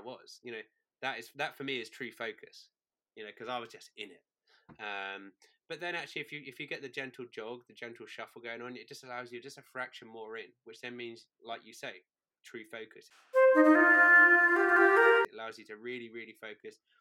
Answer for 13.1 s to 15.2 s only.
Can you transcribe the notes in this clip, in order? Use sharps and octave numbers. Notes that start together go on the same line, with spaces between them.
C5
D#4
D#4
F4
G4
F4
G4
A#4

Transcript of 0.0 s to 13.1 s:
was. You know, that is that for me is true focus. You know, because I was just in it. Um, but then actually, if you if you get the gentle jog, the gentle shuffle going on, it just allows you just a fraction more in, which then means, like you say, true focus.